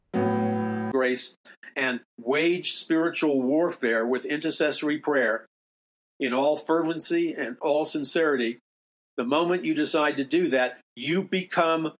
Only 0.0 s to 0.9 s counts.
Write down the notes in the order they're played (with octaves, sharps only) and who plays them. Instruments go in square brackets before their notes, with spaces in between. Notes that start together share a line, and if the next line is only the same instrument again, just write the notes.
[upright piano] A2 F#3 B3